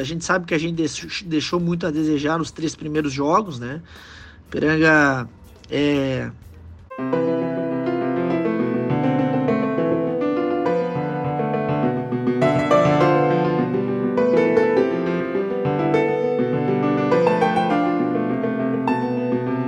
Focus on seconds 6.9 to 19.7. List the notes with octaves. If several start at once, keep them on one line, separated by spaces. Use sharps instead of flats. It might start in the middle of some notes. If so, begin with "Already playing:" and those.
Already playing: C5
C3
E3 B4
E3
E3
E3
C3
F4
C3
F3
E4
A3
B2
B2
D3
C4
C4
C4
A3
A3
E3
E3
B3
D4
F4
F4
F3 B4
B3
D3
B3
D3
A3
A3
D3
B2
B2
B2
B2
D3 E5
D3 E5
F3 D5
D3
F4 C5
B3
F3
F4
B2
G3
G3
B2
A3 B4
E3 A4
E3
A4
E4
C4 G4
F3
F3
F3
G3
B3
D3
E4
B3 A4
B3
B3
B2
D3
G3
D4
D4
F3 B4
A3 A5
A3 G5
F3 G5
D4 F5
F4
B2
A3
C3
A3
C3
A3
B2 A5
B3
B3
B2
C3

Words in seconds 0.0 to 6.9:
gente sabe que a gente deixou muito a desejar nos três primeiros jogos, né? Piranga é